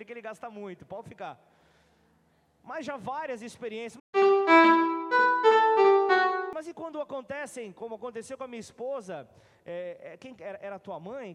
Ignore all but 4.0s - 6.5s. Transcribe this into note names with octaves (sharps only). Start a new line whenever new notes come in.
G4
E4
B4
A4
G4
F#4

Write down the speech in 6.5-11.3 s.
mas e quando acontecem, como aconteceu com a minha esposa, é, é, quem era, era a tua mãe?